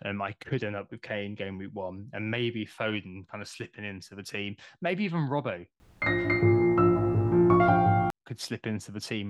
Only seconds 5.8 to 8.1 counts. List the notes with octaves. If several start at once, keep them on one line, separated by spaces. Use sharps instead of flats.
C7
A#1 A#6
A#1
C7
A#2
F3
A#1 E6
A#1
A#2
F3
A#1 C#6
F5
A#1 G5
A#2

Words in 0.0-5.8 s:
Um, I could end up with Kane game week one, and maybe Foden kind of slipping into the team. Maybe even Robbo